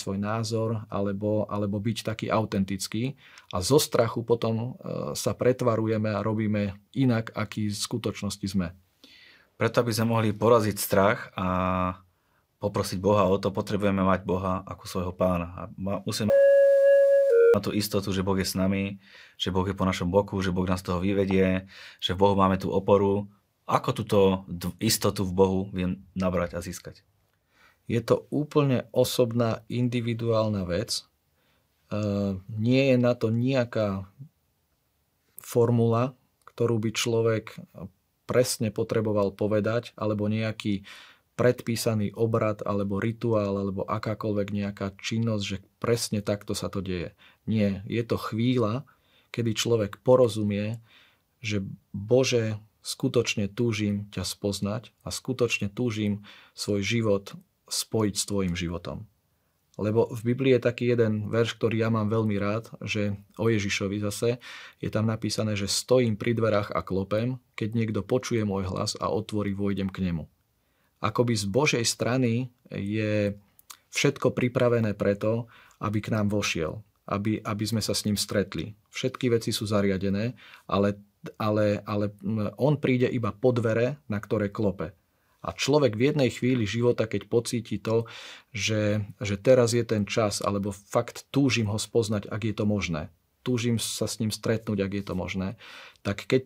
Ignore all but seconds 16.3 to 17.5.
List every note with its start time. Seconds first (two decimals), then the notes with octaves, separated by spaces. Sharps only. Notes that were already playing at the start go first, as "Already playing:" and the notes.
Already playing: C#5
17.30 A#4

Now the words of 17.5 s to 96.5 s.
mať tú istotu, že Boh je s nami, že Boh je po našom boku, že Boh nás toho vyvedie, že v Bohu máme tú oporu ako túto istotu v Bohu viem nabrať a získať? Je to úplne osobná, individuálna vec. E, nie je na to nejaká formula, ktorú by človek presne potreboval povedať, alebo nejaký predpísaný obrad alebo rituál alebo akákoľvek nejaká činnosť, že presne takto sa to deje. Nie, je to chvíľa, kedy človek porozumie, že Bože, skutočne túžim ťa spoznať a skutočne túžim svoj život spojiť s tvojim životom. Lebo v Biblii je taký jeden verš, ktorý ja mám veľmi rád, že o Ježišovi zase je tam napísané, že stojím pri dverách a klopem, keď niekto počuje môj hlas a otvorí, vojdem k nemu. Akoby z Božej strany je všetko pripravené preto, aby k nám vošiel, aby, aby sme sa s ním stretli. Všetky veci sú zariadené, ale, ale, ale on príde iba po dvere, na ktoré klope. A človek v jednej chvíli života, keď pocíti to, že, že teraz je ten čas, alebo fakt túžim ho spoznať, ak je to možné, túžim sa s ním stretnúť, ak je to možné, tak keď